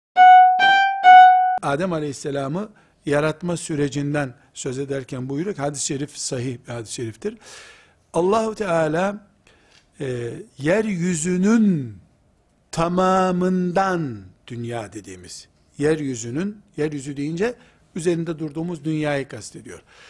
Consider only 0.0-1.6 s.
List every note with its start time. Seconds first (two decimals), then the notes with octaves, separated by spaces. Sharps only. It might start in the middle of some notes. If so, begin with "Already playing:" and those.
0.16 F#5
0.60 G5
1.03 F#5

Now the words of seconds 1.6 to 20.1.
Adem Aleyhisselam'ı yaratma sürecinden söz ederken buyuruyor. Hadis-i şerif sahih bir hadis-i şeriftir. Allahu Teala e, yeryüzünün tamamından dünya dediğimiz yeryüzünün yeryüzü deyince üzerinde durduğumuz dünyayı kastediyor.